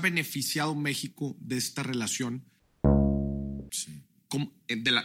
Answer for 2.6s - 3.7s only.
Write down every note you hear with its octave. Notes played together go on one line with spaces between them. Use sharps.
C#2